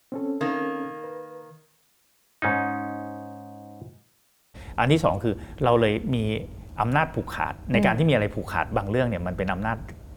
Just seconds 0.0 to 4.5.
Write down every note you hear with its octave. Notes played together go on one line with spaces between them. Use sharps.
C4 C#4 A4
D#3 A#3
B4
G#2 C#4 D#4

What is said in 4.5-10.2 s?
อันที่สองคือเราเลยมีอำนาจผูกขาดในการที่มีอะไรผูกขาดบางเรื่องเนี่ยมันเป็นอำนาจ